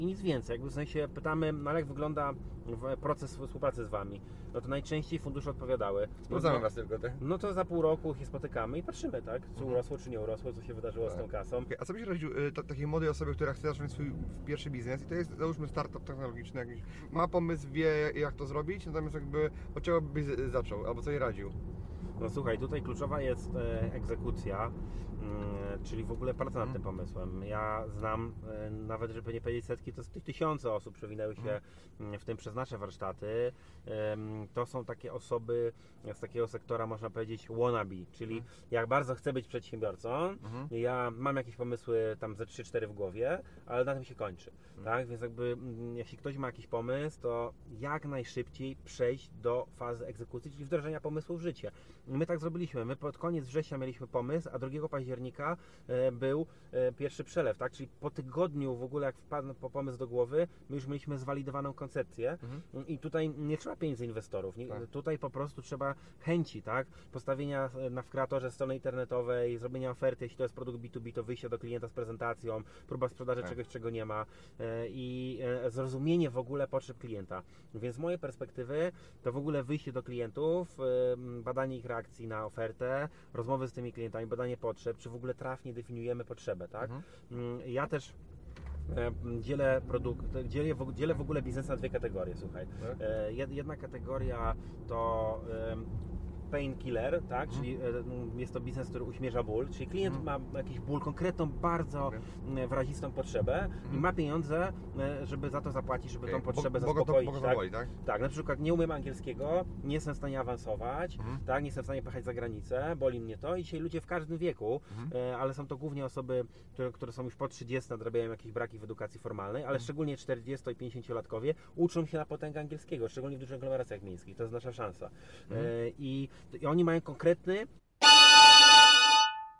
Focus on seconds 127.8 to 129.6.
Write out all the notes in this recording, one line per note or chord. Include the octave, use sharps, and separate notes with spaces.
A5 D#6 F#6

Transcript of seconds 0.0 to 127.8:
nic więcej. Jakby w sensie pytamy, no jak wygląda proces współpracy z Wami? No to najczęściej fundusze odpowiadały. Sprawdzamy was tylko, tak? no to za pół roku się spotykamy i patrzymy, tak? Czy Mhm. urosło, czy nie urosło, co się wydarzyło z Tak. tą kasą. Okej, A co byś radził y, ta- takiej młodej osobie, która chce zacząć swój pierwszy biznes i to jest załóżmy startup technologiczny jakiś, ma pomysł, wie jak to zrobić, natomiast jakby od czego byś zaczął, albo co jej radził? No słuchaj, tutaj kluczowa jest e, egzekucja, mm, czyli w ogóle praca nad Mhm. tym pomysłem. Ja znam, e, nawet żeby nie powiedzieć setki, to z tych tysiące osób przewinęły się Mhm. w tym przez nasze warsztaty. To są takie osoby z takiego sektora, można powiedzieć, wannabe, czyli Mhm. jak bardzo chcę być przedsiębiorcą, ja mam jakieś pomysły tam ze 3-4 w głowie, ale na tym się kończy. Tak? Więc jakby jeśli ktoś ma jakiś pomysł, to jak najszybciej przejść do fazy egzekucji, czyli wdrożenia pomysłu w życie. My tak zrobiliśmy. My pod koniec września mieliśmy pomysł, a 2 października e, był e, pierwszy przelew, tak? Czyli po tygodniu w ogóle jak wpadł po pomysł do głowy, my już mieliśmy zwalidowaną koncepcję i tutaj nie trzeba pieniędzy inwestorów. Nie, Tak. Tutaj po prostu trzeba chęci, tak? Postawienia e, na w kreatorze strony internetowej, zrobienia oferty, jeśli to jest produkt B2B, to wyjście do klienta z prezentacją, próba sprzedaży Tak. czegoś, czego nie ma i zrozumienie w ogóle potrzeb klienta. Więc z mojej perspektywy to w ogóle wyjście do klientów, badanie ich reakcji na ofertę, rozmowy z tymi klientami, badanie potrzeb, czy w ogóle trafnie definiujemy potrzebę, tak? Mm, Ja też e, dzielę produkt, dzielę, w- dzielę w ogóle biznes na dwie kategorie, słuchaj. Tak. E, jed- Jedna kategoria to painkiller, tak? Czyli e, m, jest to biznes, który uśmierza ból, czyli klient ma jakiś ból, konkretną, bardzo m, wyrazistą potrzebę i ma pieniądze, e, żeby za to zapłacić, żeby Okej, tą potrzebę bo- bo to- zaspokoić. bo to tak? boli, tak? tak, na przykład nie umiem angielskiego, nie jestem w stanie awansować, Mhm. tak, nie jestem w stanie pojechać za granicę, boli mnie to i dzisiaj ludzie w każdym wieku, Mhm. e, ale są to głównie osoby, które, które są już po 30, nadrabiają jakieś braki w edukacji formalnej, ale szczególnie 40 i 50-latkowie uczą się na potęgę angielskiego, szczególnie w dużych aglomeracjach miejskich, to jest nasza szansa. I, I oni mają konkretny,